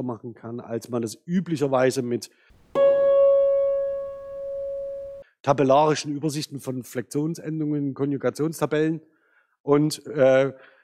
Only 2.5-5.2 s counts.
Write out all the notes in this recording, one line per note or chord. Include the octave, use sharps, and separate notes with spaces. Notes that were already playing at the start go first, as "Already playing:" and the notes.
C#5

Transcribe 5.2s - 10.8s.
tabellarischen Übersichten von Flexionsendungen, Konjugationstabellen und äh,